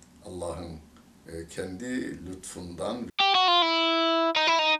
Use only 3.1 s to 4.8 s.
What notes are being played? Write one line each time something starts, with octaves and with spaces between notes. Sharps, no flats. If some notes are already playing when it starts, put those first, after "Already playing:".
G4
F#4
F4
E4
D#4
E4
D#4